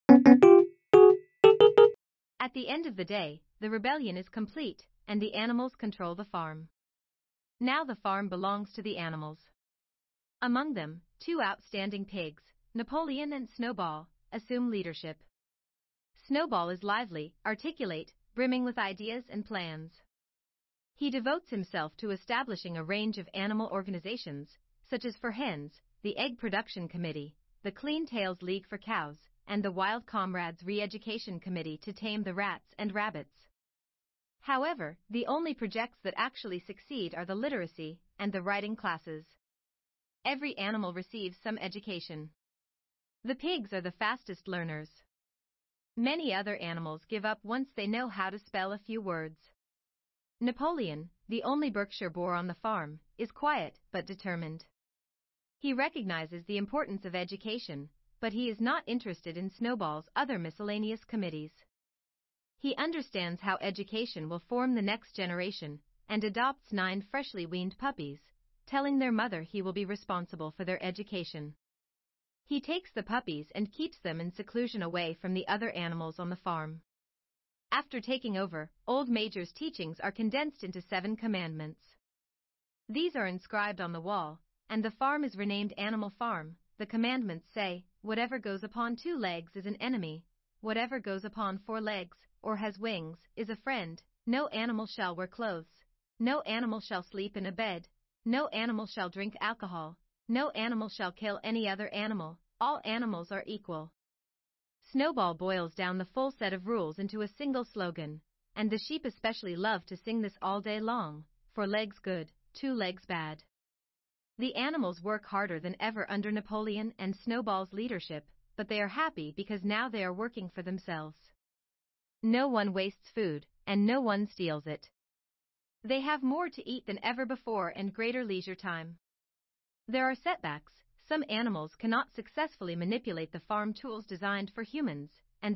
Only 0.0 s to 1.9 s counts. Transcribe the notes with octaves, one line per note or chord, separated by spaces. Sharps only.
B3 C#4
B3 C#4
F4 G4
F#4 G#4
G4 A4
G#4 A#4
G#4 A#4